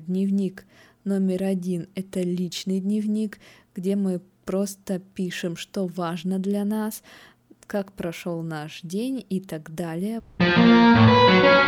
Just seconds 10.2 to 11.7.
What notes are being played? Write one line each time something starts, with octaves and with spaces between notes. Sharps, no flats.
F3
A#3
A2
B4
F#3
C#4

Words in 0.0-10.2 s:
Дневник номер один— это личный дневник, где мы просто пишем, что важно для нас, как прошел наш день и так далее.